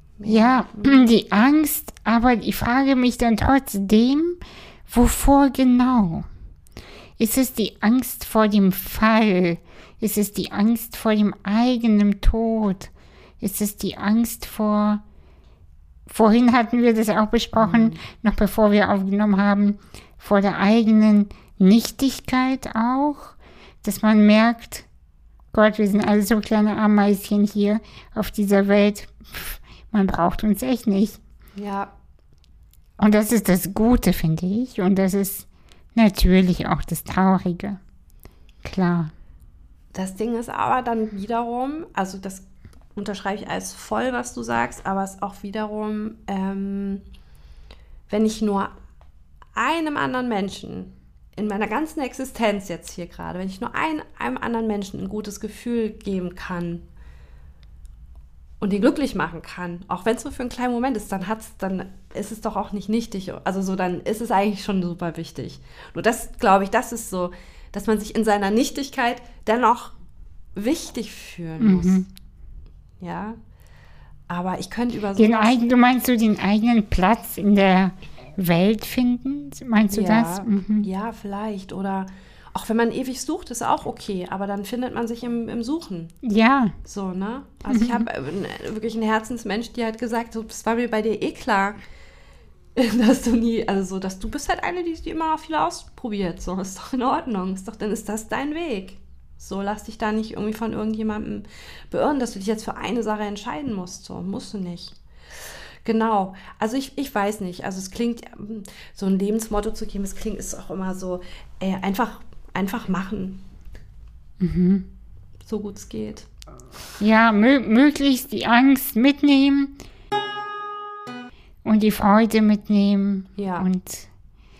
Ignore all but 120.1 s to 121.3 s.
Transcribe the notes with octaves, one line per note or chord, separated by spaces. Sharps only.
G#4
B3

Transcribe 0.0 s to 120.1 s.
mehr- Ja, die Angst, aber ich frage mich dann trotzdem, wovor genau? Ist es die Angst vor dem Fall? Ist es die Angst vor dem eigenen Tod? Ist es die Angst vor... Vorhin hatten wir das auch besprochen, noch bevor wir aufgenommen haben, vor der eigenen Nichtigkeit auch, dass man merkt, Gott, wir sind alle so kleine Ameischen hier auf dieser Welt. Pff, man braucht uns echt nicht. Ja, Und das ist das Gute, finde ich. Und das ist natürlich auch das Traurige. Klar. Das Ding ist aber dann wiederum, also das unterschreibe ich als voll, was du sagst, aber es ist auch wiederum, ähm, wenn ich nur einem anderen Menschen in meiner ganzen Existenz jetzt hier gerade, wenn ich nur ein, einem anderen Menschen ein gutes Gefühl geben kann und ihn glücklich machen kann, auch wenn es nur für einen kleinen Moment ist, dann hat's, dann ist es doch auch nicht nichtig. Also so, dann ist es eigentlich schon super wichtig. Nur das, glaube ich, das ist so, dass man sich in seiner Nichtigkeit dennoch wichtig fühlen muss. Mhm. Ja. Aber ich könnte über so Den eigen, du meinst so den eigenen Platz in der Welt finden? Meinst du ja, das? Mhm. ja, vielleicht. Oder auch wenn man ewig sucht, ist auch okay. Aber dann findet man sich im, im Suchen. Ja, So, ne? Also ich habe äh, wirklich einen Herzensmensch, die hat gesagt, so, das war mir bei dir eh klar, dass du nie, also so, dass du bist halt eine, die, die immer viel ausprobiert. So, ist doch in Ordnung. Ist doch, dann ist das dein Weg. So, lass dich da nicht irgendwie von irgendjemandem beirren, dass du dich jetzt für eine Sache entscheiden musst. So, musst du nicht. Genau. Also ich, ich weiß nicht. Also es klingt, so ein Lebensmotto zu geben, es klingt, ist auch immer so, ey, einfach, einfach machen. So gut es geht. ja, mö möglichst die Angst mitnehmen